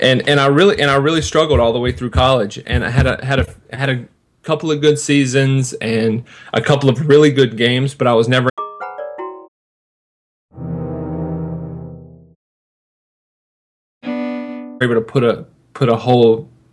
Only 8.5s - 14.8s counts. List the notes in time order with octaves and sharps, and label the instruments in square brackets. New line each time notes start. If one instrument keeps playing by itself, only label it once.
[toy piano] G#4 D#5 A#5 D6
B4 C5 F#5 G#5 A#5 B5
A#4 C#5 D5
E4 F#4 G5 A#5 C6
[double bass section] E2 C3 D#3 E3
[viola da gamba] B3 D4